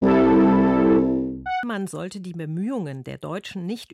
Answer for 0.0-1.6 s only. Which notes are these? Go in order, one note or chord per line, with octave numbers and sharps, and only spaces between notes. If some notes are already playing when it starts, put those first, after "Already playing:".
C2 G3 E4 A4
F#5